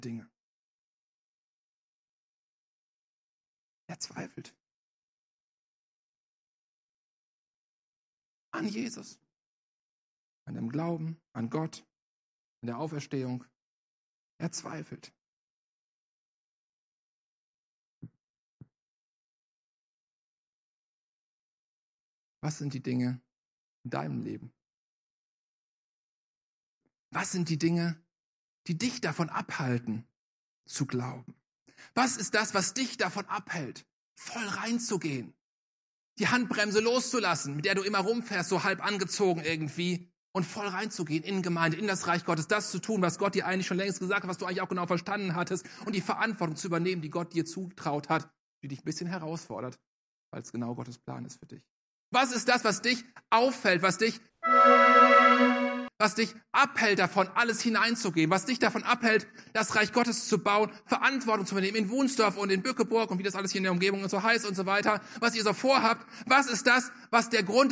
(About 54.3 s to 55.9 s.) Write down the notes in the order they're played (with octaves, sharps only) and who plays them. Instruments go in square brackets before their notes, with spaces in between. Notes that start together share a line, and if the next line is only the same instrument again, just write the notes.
[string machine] B3 C#5 [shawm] E5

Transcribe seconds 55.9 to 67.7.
was dich abhält davon, alles hineinzugeben, was dich davon abhält, das Reich Gottes zu bauen, Verantwortung zu übernehmen in Wunsdorf und in Bückeburg und wie das alles hier in der Umgebung und so heißt und so weiter, was ihr so vorhabt. Was ist das, was der Grund